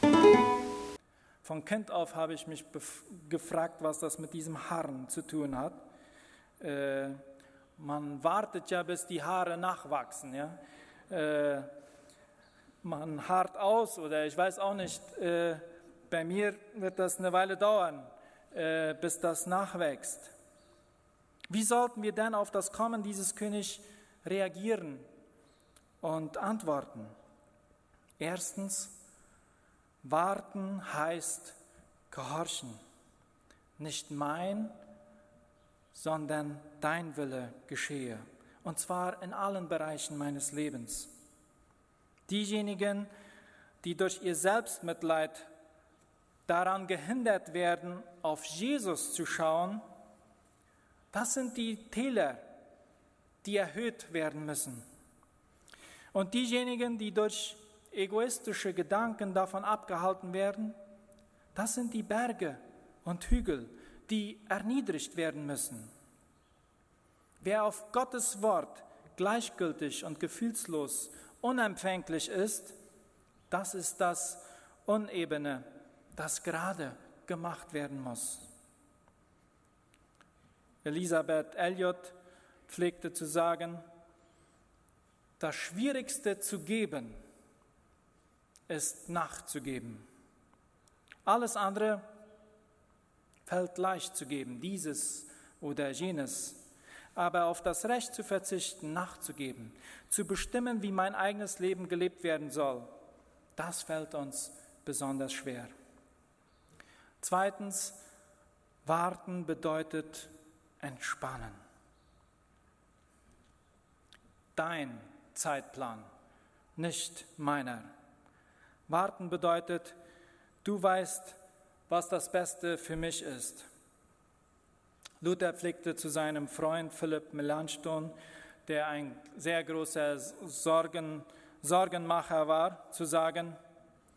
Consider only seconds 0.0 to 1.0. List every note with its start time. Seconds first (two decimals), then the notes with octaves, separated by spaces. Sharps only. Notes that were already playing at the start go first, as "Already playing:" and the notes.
0.03 D4
0.13 E4
0.23 G#4
0.33 B3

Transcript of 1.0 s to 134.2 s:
Von Kind auf habe ich mich gefragt, was das mit diesem Haaren zu tun hat. Äh, man wartet ja, bis die Haare nachwachsen. Ja? Äh, man haart aus oder ich weiß auch nicht. Äh, bei mir wird das eine Weile dauern, äh, bis das nachwächst. Wie sollten wir denn auf das Kommen dieses Königs reagieren und antworten? Erstens, Warten heißt gehorchen. Nicht mein, sondern dein Wille geschehe. Und zwar in allen Bereichen meines Lebens. Diejenigen, die durch ihr Selbstmitleid daran gehindert werden, auf Jesus zu schauen, das sind die Täler, die erhöht werden müssen. Und diejenigen, die durch egoistische Gedanken davon abgehalten werden, das sind die Berge und Hügel, die erniedrigt werden müssen. Wer auf Gottes Wort gleichgültig und gefühlslos, unempfänglich ist, das ist das Unebene, das gerade gemacht werden muss. Elisabeth Elliot pflegte zu sagen, das Schwierigste zu geben ist nachzugeben. Alles andere fällt leicht zu geben, dieses oder jenes. Aber auf das Recht zu verzichten, nachzugeben, zu bestimmen, wie mein eigenes Leben gelebt werden soll, das fällt uns besonders schwer. Zweitens, warten bedeutet entspannen. Dein Zeitplan, nicht meiner. Warten bedeutet, du weißt, was das Beste für mich ist. Luther pflegte zu seinem Freund Philipp Melanchthon, der ein sehr großer Sorgen, Sorgenmacher war, zu sagen,